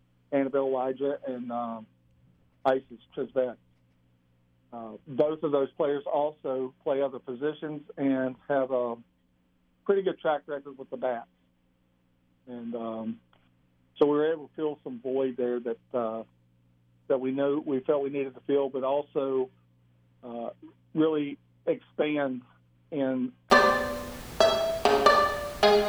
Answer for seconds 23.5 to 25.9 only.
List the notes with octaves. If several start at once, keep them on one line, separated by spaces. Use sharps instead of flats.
B3 C5 D5
E5
C#3
D5
G#3 G#4 F5